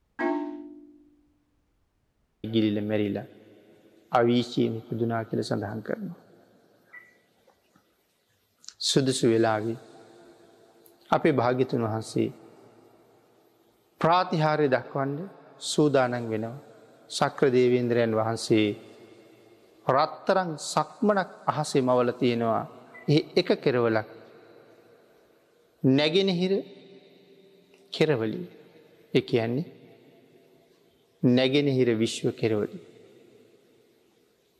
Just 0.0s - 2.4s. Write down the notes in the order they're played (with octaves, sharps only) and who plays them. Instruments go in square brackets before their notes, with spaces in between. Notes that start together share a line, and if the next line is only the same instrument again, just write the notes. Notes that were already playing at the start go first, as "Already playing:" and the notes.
[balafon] B3 D4 D#4 F4 E5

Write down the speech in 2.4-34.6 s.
ගිලිල මැරිලා අවීශීම පුදුනා කියල සඳහන් කරනවා. සුදුසු වෙලාවී අපේ භාගිතුන් වහන්සේ ප්‍රාතිහාරය දක්වන්ඩ සූදානන් වෙනවා. සක්‍ර දේවේන්ද්‍රයන් වහන්සේ රත්තරං සක්මනක් අහසේ මවල තියෙනවා ඒ එක කෙරවලක් නැගෙනහිර කෙරවලි එක යන්නේ නැගෙනහිර විශ්ව කෙරවලි.